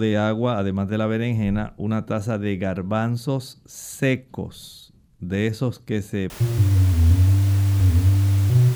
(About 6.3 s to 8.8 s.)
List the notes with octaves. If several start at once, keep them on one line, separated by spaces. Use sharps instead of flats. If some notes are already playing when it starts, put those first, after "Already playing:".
A#2
G2
F#2
E2
F#2
G2
F#2
E2
F#2
G2
B2